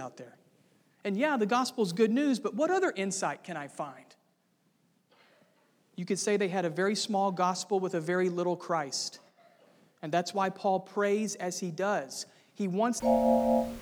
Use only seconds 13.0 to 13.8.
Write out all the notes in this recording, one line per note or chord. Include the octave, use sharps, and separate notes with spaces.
A#3 C5 D5 E5 F5 G#5